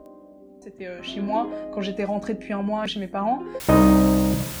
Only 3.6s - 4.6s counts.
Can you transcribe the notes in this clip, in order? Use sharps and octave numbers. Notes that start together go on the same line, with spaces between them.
C2 D#4 D#5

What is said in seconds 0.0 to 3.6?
C'était euh, chez moi quand j'étais rentrée depuis un mois chez mes parents